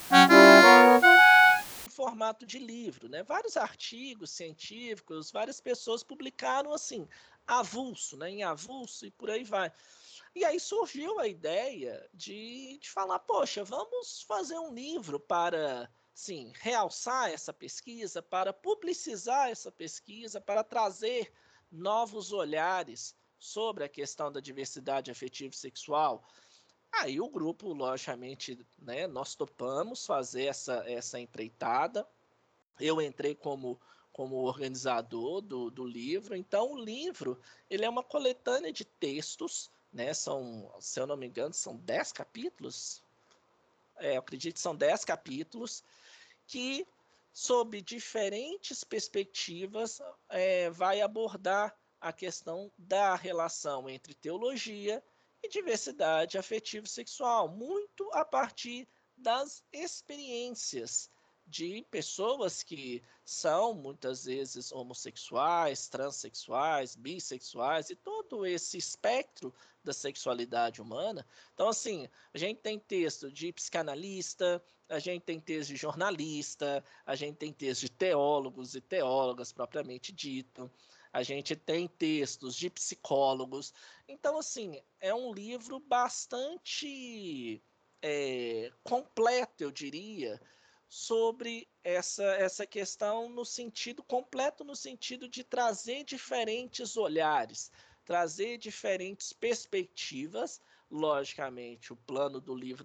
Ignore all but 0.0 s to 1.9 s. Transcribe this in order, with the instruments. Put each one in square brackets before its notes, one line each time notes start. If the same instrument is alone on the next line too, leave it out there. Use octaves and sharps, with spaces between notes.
[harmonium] F#3 F#5 G5 [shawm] C#4
[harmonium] G3 C#4 E4 [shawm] F4
[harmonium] B3 A#4 C#5
[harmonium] F4 [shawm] F#5
[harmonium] G#5